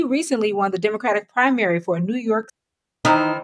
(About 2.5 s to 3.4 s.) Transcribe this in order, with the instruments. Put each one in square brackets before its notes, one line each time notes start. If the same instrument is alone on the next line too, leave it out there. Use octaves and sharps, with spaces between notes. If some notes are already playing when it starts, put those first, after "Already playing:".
[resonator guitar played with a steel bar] D#3 E3 C5 [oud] D#4